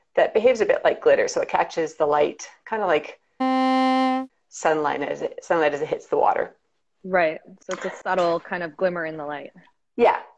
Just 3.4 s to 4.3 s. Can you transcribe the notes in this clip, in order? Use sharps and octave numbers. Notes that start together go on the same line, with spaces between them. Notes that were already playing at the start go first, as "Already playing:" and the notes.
Already playing: C4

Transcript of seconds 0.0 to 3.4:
that behaves a bit like glitter, so it catches the light, kind of like